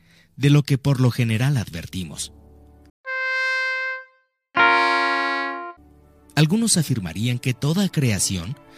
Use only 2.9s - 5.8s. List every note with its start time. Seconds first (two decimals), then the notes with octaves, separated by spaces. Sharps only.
3.07 C5
4.57 C#4 F4 A#4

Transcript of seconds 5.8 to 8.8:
Algunos afirmarían que toda creación